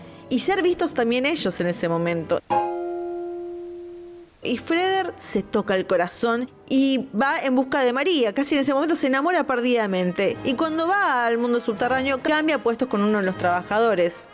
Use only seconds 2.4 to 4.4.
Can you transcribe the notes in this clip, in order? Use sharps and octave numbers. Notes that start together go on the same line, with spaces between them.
F4 C5 D#5 G#5 A#5